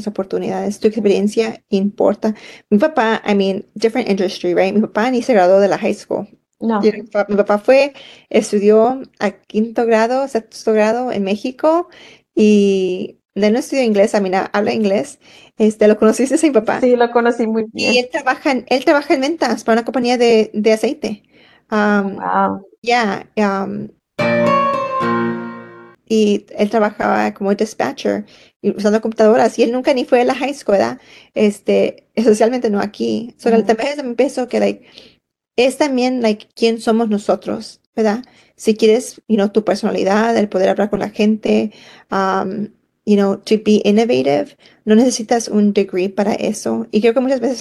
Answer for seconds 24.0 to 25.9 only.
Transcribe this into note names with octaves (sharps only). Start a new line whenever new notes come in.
A#2 F3 A#3 D5
C#5
C5
A#2 F3 A#3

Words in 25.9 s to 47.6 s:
y él trabajaba como dispatcher usando computadoras y él nunca ni fue a la high school, ¿verdad? Este, especialmente no aquí. So, mm. También pienso que, like, es también, like, quién somos nosotros, ¿verdad? Si quieres, you know, tu personalidad, el poder hablar con la gente, um, you know, to be innovative, no necesitas un degree para eso. Y creo que muchas veces